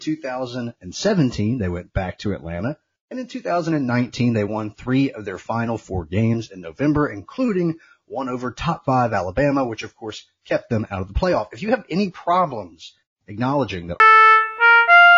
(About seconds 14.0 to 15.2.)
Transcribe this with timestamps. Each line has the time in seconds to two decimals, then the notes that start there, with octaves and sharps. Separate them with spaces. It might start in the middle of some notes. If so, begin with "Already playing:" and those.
Already playing: A4
14.61 A#4
14.88 F5